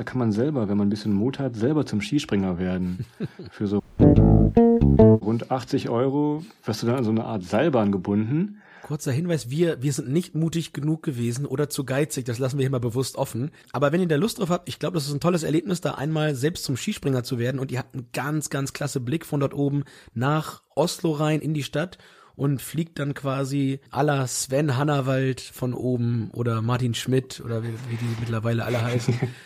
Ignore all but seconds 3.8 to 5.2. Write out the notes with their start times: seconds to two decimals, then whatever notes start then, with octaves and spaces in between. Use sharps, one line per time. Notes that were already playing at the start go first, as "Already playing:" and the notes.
4.00 D#1 E2 G2 D3
4.16 G#1 A2
4.57 A#3
4.81 C#2
4.99 A2 A3